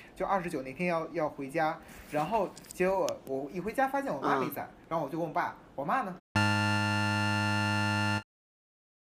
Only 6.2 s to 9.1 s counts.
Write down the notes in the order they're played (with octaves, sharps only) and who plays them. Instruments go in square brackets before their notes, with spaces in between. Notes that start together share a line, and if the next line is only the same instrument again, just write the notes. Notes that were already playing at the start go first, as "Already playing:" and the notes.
[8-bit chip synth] G#2 A5 F6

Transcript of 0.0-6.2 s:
就二十九那天要要回家，然后结果我一回家发现我妈没在，然后我就问我爸，我妈呢？